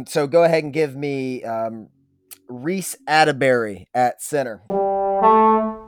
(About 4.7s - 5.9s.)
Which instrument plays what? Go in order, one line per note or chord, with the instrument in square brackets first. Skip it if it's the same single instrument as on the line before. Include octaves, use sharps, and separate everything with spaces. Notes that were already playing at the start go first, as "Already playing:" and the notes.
Already playing: [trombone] G3
A3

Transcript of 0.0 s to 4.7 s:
So go ahead and give me um Reese Atterbury at center.